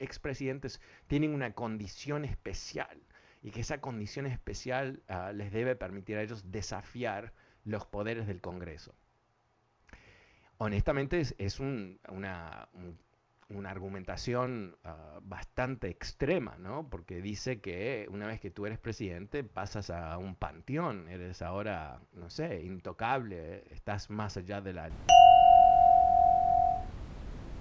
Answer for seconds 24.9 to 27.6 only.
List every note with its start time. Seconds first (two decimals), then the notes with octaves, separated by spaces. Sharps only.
25.09 F5 F#5